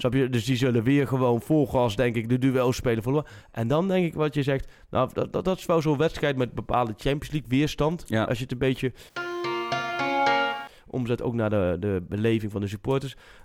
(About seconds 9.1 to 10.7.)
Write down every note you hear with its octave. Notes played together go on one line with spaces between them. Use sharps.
F4
A#3
F4
C#4
A#3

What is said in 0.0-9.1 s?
Dus die zullen weer gewoon vol gas, denk ik, de duel spelen. Voor... En dan denk ik wat je zegt, nou, dat, dat, dat is wel zo'n wedstrijd met bepaalde Champions League weerstand. Als je het een beetje